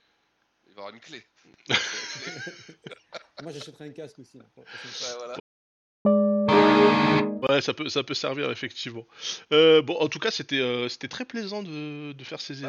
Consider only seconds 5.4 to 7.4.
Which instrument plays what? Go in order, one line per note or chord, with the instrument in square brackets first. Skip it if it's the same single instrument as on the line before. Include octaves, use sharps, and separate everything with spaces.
[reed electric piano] G#3 D5
[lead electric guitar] D3 D#3 [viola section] A#3 D#4 G#4